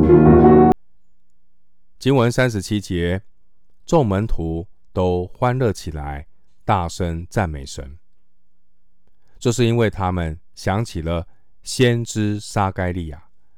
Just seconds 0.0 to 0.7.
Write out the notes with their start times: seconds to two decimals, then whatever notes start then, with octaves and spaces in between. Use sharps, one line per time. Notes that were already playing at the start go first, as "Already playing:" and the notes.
Already playing: D#2 D#3 F#3
0.09 F4
0.26 D#2 D#3 F#3 F#4
0.44 F#4